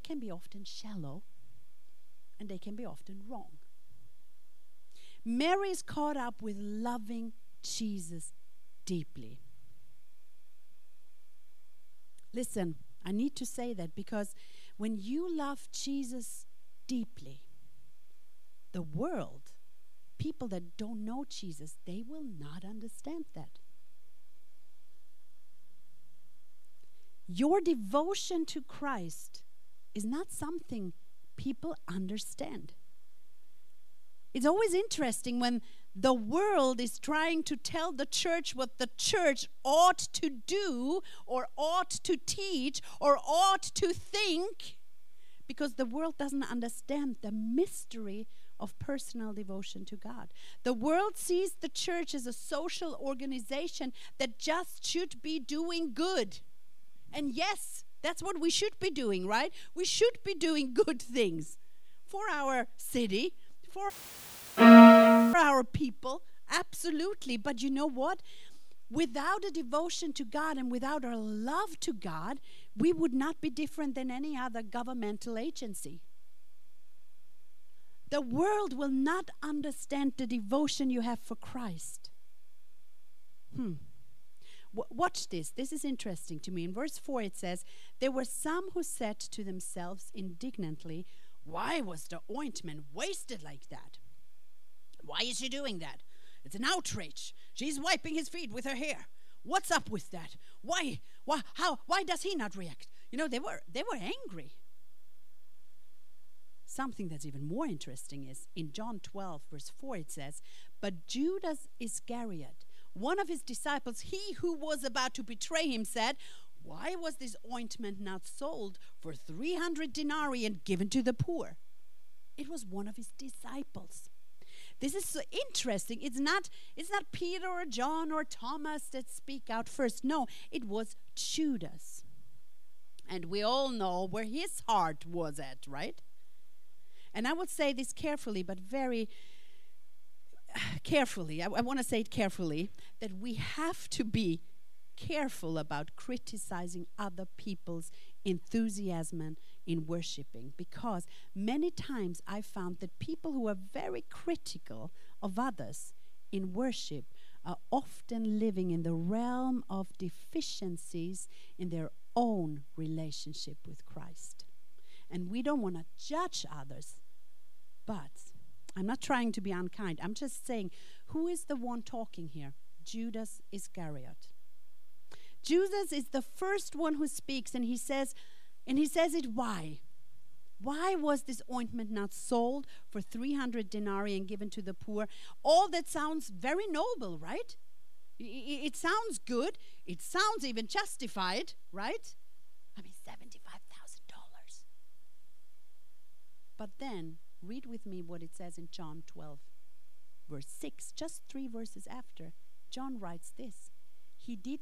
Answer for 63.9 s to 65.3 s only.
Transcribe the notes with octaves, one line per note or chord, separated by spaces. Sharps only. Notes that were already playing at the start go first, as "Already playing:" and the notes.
A#3 E5